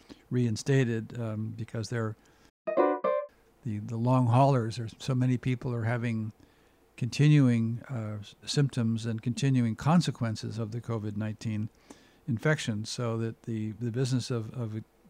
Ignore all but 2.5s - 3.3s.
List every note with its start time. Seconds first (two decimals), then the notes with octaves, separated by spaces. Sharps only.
2.67 D#5
2.77 D4 F#4 B4 C5 D5
3.04 C5 D5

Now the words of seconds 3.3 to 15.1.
the, the long haulers, or so many people are having continuing uh, symptoms and continuing consequences of the COVID 19 infections, so that the, the business of, of